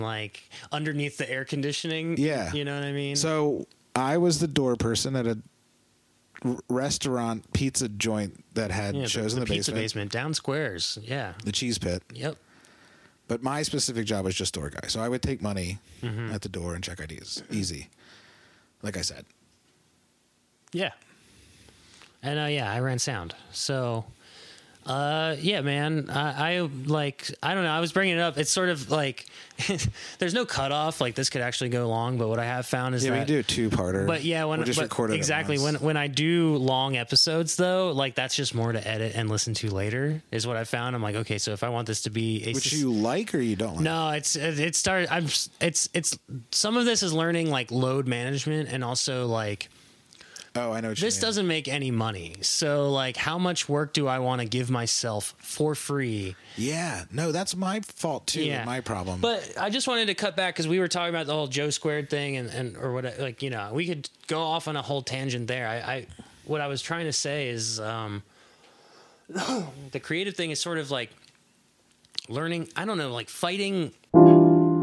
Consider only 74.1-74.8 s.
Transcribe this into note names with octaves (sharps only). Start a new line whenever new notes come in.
E3 G3 D4 F4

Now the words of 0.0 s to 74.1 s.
like underneath the air conditioning. Yeah. you know what I mean. So I was the door person at a restaurant pizza joint that had yeah, shows in the pizza basement, basement down squares. Yeah. the cheese pit. Yep. But my specific job was just door guy. So I would take money Mm-hmm. at the door and check IDs. Easy. Like I said. Yeah. And uh, yeah, I ran sound. So, uh, yeah, man, I, I like, I don't know. I was bringing it up. It's sort of like, there's no cutoff. Like this could actually go long, but what I have found is Yeah, that we do a two parter. But yeah, when we'll just but record it exactly when when I do long episodes though, like that's just more to edit and listen to later is what I found. I'm like, okay, so if I want this to be a which sus- you like or you don't like. no, it's it it started. I'm it's it's some of this is learning like load management and also like Oh, I know what you this doesn't make any money. So like, how much work do I want to give myself for free? Yeah, no, that's my fault too. Yeah. My problem. But I just wanted to cut back because we were talking about the whole Joe squared thing and, and or what like you know we could go off on a whole tangent there. I, I what I was trying to say is um, the creative thing is sort of like learning. I don't know, like fighting.